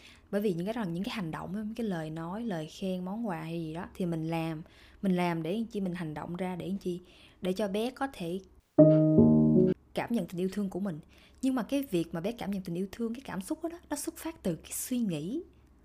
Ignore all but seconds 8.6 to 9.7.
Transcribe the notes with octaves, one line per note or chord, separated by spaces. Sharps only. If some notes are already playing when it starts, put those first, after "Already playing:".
D#3 D#4 D#5
D#2
F#3